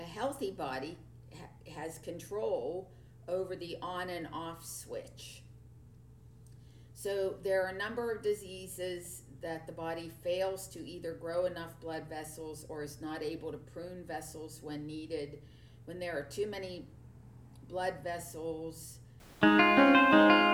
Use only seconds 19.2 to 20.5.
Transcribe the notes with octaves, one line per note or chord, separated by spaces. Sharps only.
G#3 D#4
F4
C4 C#4
C5
G#3 D#4
F4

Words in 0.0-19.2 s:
A healthy body ha- has control over the on and off switch. So, there are a number of diseases that the body fails to either grow enough blood vessels or is not able to prune vessels when needed. When there are too many blood vessels,